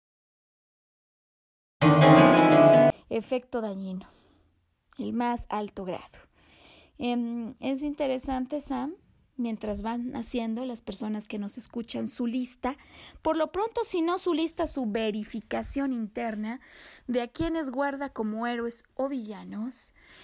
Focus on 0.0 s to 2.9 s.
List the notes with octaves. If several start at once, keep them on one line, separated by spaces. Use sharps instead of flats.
E2 D3 D#3 D#5
C4 C#4 G#4 A#4
D3 F3 G#3 B3
E4 G#5
D3
B3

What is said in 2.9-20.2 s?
efecto dañino, el más alto grado. Em, es interesante, Sam, mientras van haciendo las personas que nos escuchan su lista, por lo pronto, si no su lista, su verificación interna de a quienes guarda como héroes o villanos,